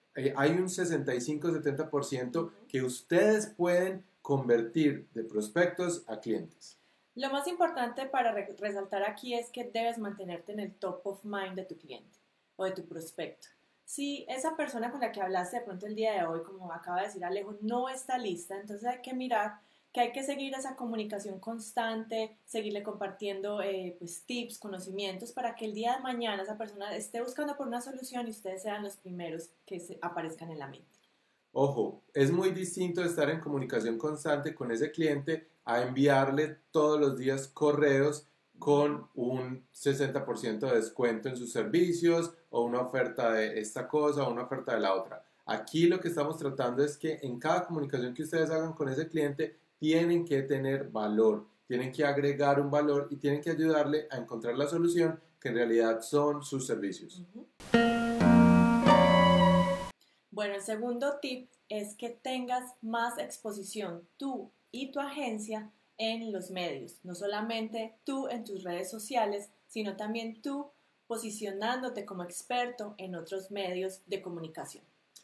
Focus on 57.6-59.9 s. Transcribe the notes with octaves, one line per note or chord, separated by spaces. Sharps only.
A#3
F2 A#3
F2 C#5 D5 A#5 B5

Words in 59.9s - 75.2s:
Bueno, el segundo tip es que tengas más exposición tú y tu agencia en los medios, no solamente tú en tus redes sociales, sino también tú posicionándote como experto en otros medios de comunicación.